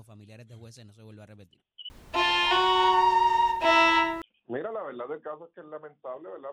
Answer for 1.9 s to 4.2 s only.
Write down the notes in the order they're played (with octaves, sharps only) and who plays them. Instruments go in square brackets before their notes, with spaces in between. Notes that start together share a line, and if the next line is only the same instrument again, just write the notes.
[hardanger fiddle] F4 [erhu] A5
[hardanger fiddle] F#4 [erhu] A#5
[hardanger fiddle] E4 [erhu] A#5